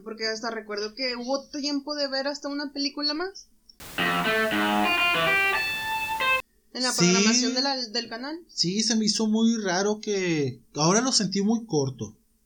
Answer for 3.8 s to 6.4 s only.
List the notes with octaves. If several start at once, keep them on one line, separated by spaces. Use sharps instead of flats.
F2
A3
G#2
F4
F4
E3
G4
A5
C5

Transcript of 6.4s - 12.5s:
En la programación del canal. Sí, se me hizo muy raro que. Ahora lo sentí muy corto.